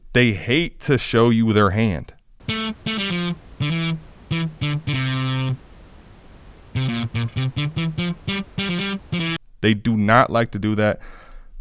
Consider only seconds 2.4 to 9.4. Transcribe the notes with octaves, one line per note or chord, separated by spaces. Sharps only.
A3
A3
G3
F3
D3
E3
E3
D3
D3
C3
C3
A#2
A#2
C3
D3
E3
F3
G3
G3
F3
G3
F3
E3